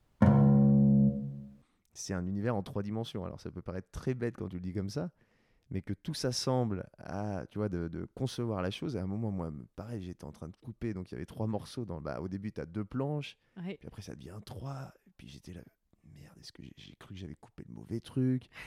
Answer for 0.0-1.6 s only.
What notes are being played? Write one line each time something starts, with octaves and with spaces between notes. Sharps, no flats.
C#2 G#2